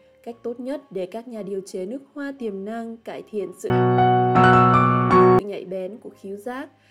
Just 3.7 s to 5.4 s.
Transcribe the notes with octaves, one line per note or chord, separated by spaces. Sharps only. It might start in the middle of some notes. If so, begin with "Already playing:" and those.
Already playing: B2 F#3 F#5
F#5
B2 F#3 E6
F#6
E6
D6
B2 F#3 C#6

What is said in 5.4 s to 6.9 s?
nhạy bén của khíu giác